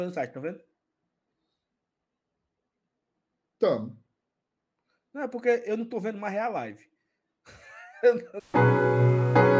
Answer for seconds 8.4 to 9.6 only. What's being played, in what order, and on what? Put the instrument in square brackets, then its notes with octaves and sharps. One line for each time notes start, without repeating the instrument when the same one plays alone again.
[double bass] B2 [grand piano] F#3 C#4 G#4 B4
[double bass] B2
[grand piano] F#3 C#4 G#4 B4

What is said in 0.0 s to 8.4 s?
vendo o site, estão vendo? Tamo. Não, é porque eu não tô vendo mais a live. eu